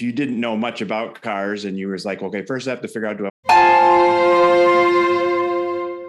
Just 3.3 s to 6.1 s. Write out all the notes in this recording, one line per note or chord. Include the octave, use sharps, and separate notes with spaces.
F4 C5 G#5 A5 F6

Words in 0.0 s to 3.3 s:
you didn't know much about cars and you was like okay first i have to figure out do i